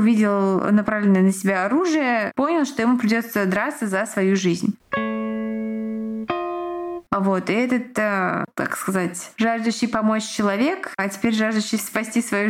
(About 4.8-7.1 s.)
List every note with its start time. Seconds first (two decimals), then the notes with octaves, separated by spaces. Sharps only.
4.93 A3 C#5
6.30 F4 D#5